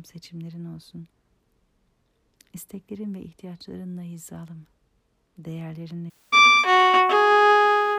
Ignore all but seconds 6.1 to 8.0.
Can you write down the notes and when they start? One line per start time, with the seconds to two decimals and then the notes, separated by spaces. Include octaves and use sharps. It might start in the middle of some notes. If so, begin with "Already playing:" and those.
6.33 D6
6.66 F#4
7.10 G#4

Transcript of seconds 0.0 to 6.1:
seçimlerin olsun. İsteklerin ve ihtiyaçlarınla hizalı mı? Değerlerinle